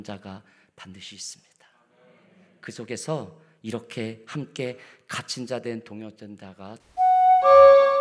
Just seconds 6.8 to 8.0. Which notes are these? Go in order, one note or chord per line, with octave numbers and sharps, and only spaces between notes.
F#5
C#5 D6